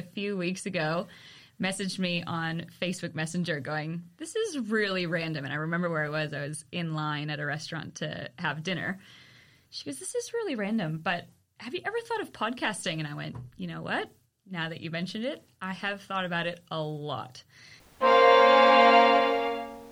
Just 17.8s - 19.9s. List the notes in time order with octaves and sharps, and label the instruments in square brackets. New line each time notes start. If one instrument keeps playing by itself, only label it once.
[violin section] A#3 C#4 F5 [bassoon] C5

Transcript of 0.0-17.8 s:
few weeks ago, messaged me on Facebook Messenger going, This is really random. And I remember where I was. I was in line at a restaurant to have dinner. She goes, This is really random, but have you ever thought of podcasting? And I went, You know what? Now that you mentioned it, I have thought about it a lot.